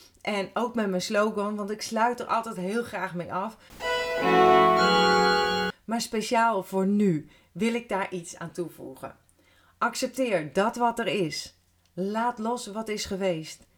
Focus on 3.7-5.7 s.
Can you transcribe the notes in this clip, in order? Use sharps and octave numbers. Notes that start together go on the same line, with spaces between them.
B4 E5 B5
F3 A3 C#4 E4 F#4
F#3 G#4 B4 C#6 F6 F#6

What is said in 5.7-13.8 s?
Maar speciaal voor nu wil ik daar iets aan toevoegen. Accepteer dat wat er is. Laat los wat is geweest.